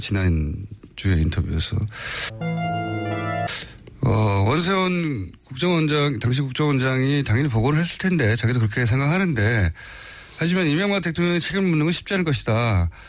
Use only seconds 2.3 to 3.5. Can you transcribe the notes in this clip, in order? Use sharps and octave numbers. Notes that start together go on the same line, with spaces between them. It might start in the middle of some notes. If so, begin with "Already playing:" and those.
Already playing: A2
E3 F5
F5
G#2
G#2
D5
E3 E5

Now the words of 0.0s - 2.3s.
지난 주에 인터뷰에서